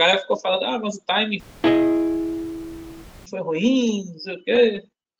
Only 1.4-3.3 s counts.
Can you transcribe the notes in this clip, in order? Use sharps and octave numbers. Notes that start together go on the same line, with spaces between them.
E4 G#4 D#5